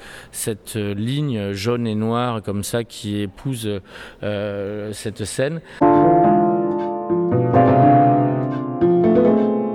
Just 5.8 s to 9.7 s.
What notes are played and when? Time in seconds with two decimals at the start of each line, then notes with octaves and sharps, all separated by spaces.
5.81 D3 D4 F4 A4
5.95 D3
6.02 E3
6.24 G#3
7.10 F3
7.31 B2
7.53 B2 C4 G#4 D5 F5
7.68 C3
7.82 D3
8.81 F3
9.04 A3
9.15 B3
9.24 G#3 A3 C4 G#4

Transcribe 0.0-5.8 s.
cette ligne jaune et noire comme ça qui épouse euh, cette scène.